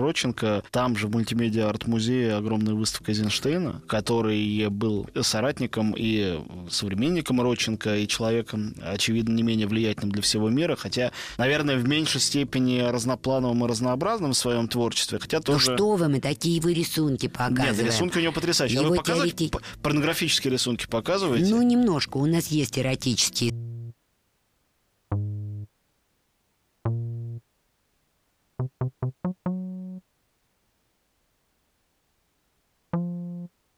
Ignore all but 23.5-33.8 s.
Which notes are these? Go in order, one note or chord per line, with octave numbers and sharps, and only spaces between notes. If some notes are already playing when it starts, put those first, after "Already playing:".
Already playing: A#2
G#2
A#2
C3
C3
C3
F#3
F#3
F3